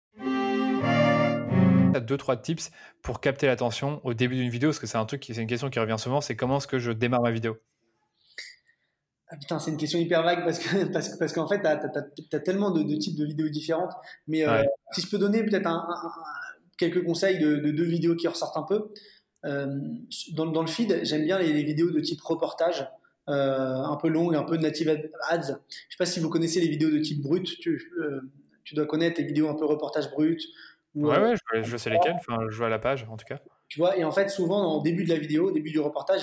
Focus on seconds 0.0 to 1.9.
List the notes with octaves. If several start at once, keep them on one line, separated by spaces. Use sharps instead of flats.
A3 C4 G4
A#2 D#3 C#4 D5 F5
G#2 C3 F#3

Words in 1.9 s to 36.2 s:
as deux, trois tips pour capter l'attention au début d'une vidéo? Parce que c'est un truc, c'est une question qui revient souvent, c'est comment est-ce que je démarre ma vidéo? Ah putain, c'est une question hyper vague parce que parce, parce qu'en fait, tu as, tellement de, types de vidéos différentes. Mais euh, si je peux donner peut-être un, quelques conseils de, deux vidéos qui ressortent un peu. Euh, dans, dans, le feed, j'aime bien les, vidéos de type reportage, euh, un peu longues, un peu native ads. Je sais pas si vous connaissez les vidéos de type brut. Tu, tu dois connaître les vidéos un peu reportage brut. ouais, ouais, je, je sais lesquelles. Enfin, je vois la page en tout cas. Tu vois, et en fait, souvent, au début de la vidéo, au début du reportage,